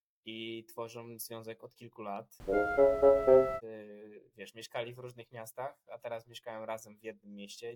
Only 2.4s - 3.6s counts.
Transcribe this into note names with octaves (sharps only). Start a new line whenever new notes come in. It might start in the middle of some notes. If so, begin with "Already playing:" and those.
G2
G#2 F5
C#3 E5
C#3 E5
C3